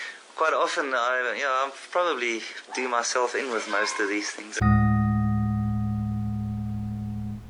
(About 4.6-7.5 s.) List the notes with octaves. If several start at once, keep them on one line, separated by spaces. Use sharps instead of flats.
D2 A2 G#3 F#5 D#6 A#6